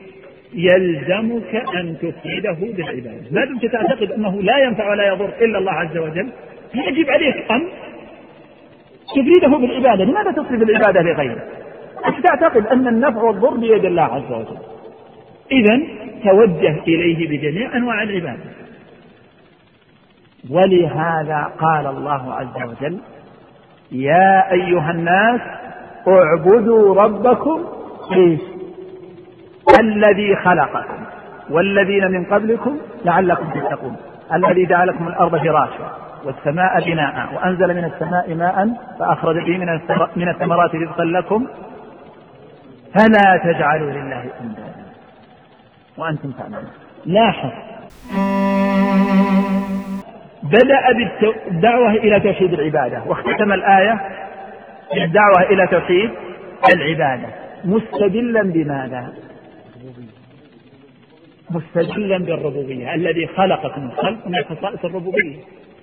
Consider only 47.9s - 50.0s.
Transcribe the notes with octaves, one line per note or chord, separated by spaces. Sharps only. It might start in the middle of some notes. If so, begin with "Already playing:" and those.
G3 B3